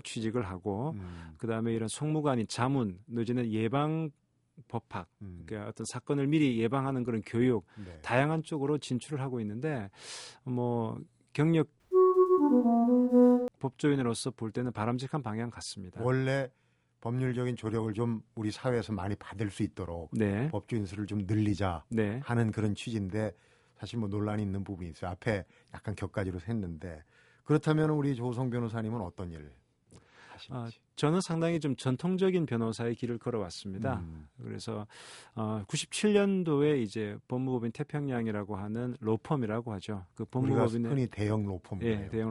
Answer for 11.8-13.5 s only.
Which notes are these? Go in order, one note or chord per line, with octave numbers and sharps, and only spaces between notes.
F#4
F#4
F#4
D4
B3
A#3
B3
B3